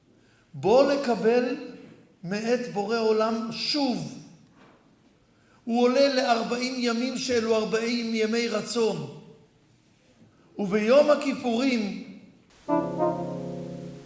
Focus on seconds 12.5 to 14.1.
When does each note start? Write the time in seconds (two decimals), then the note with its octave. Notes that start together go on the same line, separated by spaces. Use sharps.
12.67 E2 C#3 F3 D4 E4
12.99 D#4 F4